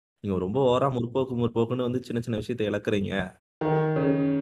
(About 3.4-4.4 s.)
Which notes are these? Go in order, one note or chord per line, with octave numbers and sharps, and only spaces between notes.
D#3
C#3